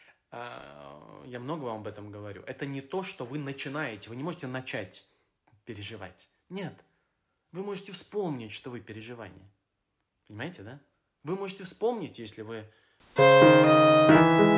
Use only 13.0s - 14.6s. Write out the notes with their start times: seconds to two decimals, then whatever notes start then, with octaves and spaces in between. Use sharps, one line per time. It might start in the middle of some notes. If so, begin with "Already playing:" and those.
13.17 C#3 C5
13.42 D#3
13.65 D#5
14.09 D#3
14.14 E3 E5
14.39 G#3